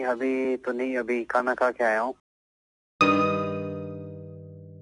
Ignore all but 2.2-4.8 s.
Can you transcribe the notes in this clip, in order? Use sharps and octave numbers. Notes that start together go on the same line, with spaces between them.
G2 D#3 D#6